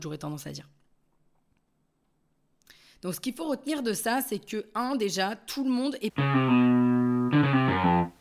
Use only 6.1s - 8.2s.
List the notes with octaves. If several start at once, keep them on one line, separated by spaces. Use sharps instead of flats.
C#3
C3
B2
D3
C#3
C3
F#2
F2